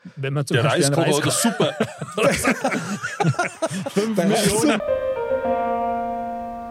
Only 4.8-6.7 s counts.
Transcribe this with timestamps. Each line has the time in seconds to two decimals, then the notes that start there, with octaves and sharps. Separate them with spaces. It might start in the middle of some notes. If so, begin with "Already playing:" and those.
Already playing: D5 D#5
4.88 C5
5.16 A#4
5.30 C4
5.45 A#3